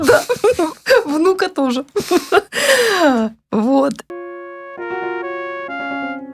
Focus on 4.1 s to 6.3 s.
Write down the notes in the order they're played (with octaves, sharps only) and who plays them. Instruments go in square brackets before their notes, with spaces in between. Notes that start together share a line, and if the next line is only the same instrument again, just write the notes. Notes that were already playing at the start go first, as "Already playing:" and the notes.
Already playing: [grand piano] F4 [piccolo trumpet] C#5
[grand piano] F4 [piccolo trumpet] A#4
[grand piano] F#4
F4
[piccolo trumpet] C#5
[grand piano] C#4 [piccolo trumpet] F5
[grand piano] C#4
C#4
C4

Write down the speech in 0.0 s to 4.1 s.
Да, внука тоже. Вот.